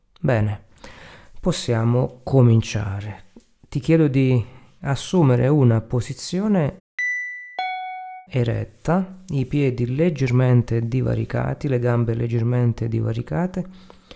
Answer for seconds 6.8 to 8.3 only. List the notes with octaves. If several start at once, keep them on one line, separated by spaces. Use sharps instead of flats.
B6
F#5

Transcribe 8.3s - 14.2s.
eretta, i piedi leggermente divaricati, le gambe leggermente divaricate,